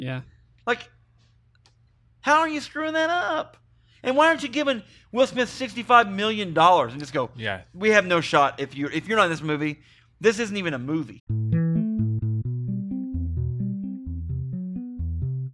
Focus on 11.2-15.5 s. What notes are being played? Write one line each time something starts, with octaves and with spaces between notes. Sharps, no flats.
A2
E3
A3
A2
A2
B2
G3
C4
E2
B2
G3
C4
E2
C3
F#3
B3
E2
C3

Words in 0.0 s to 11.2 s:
yeah. Like, how are you screwing that up? And why aren't you giving Will Smith sixty-five million dollars and just go? yeah. We have no shot if you if you're not in this movie. This isn't even a movie.